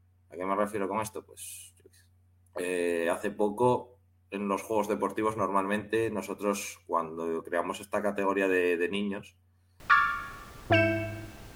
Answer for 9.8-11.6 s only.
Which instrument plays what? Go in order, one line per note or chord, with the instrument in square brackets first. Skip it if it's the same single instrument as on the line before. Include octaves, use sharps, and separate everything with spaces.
[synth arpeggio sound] C#6 D6 E6 F6 G#6 A6
G#2 E4 E5 G6 C#7 E7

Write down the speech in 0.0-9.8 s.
¿A qué me refiero con esto? Pues eh, hace poco en los juegos deportivos normalmente nosotros cuando creamos esta categoría de, niños